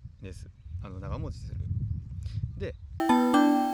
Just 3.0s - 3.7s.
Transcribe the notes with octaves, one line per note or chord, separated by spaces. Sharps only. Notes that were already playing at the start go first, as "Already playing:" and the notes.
Already playing: E4 G5
B3 A5
D4 G5